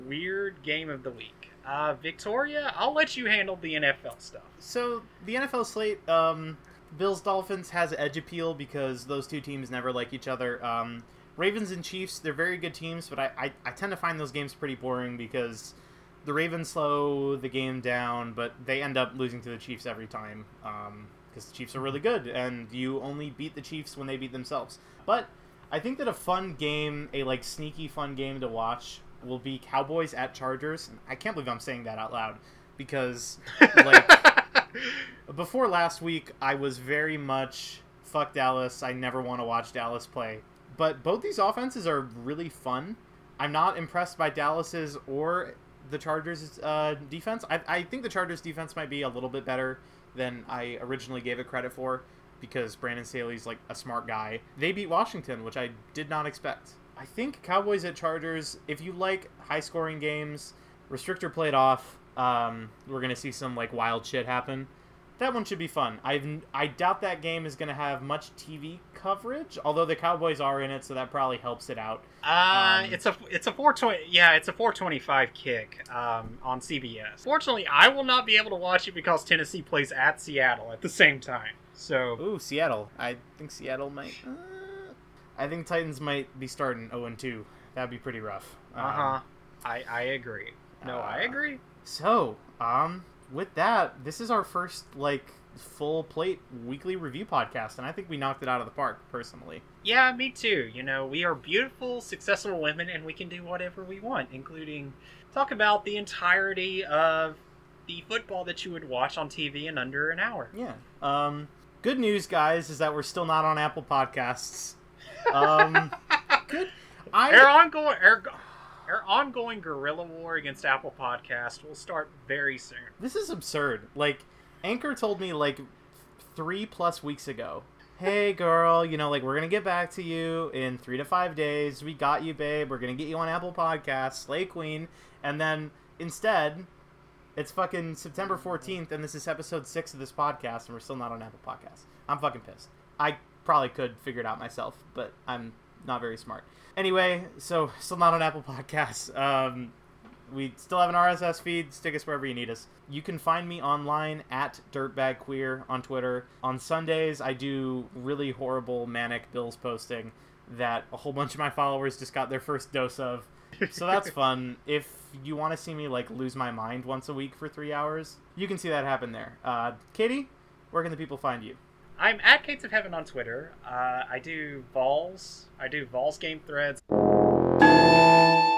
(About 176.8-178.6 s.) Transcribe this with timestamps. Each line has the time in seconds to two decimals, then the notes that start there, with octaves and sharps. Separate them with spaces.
176.91 F1 G#2
177.62 E3 D#4 A5